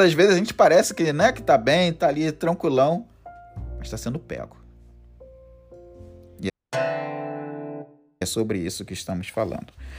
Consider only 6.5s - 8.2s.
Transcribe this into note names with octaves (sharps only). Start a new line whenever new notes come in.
D3 E3 C4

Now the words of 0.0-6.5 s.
das vezes a gente parece que, né, que tá bem, tá ali tranquilão, mas está sendo pego. E